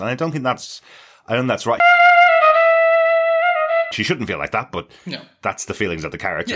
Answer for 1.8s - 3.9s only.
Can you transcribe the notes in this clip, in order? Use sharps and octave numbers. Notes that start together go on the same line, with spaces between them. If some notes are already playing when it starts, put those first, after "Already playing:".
Already playing: F5
E5
D#5
E5
F5
D#5
E5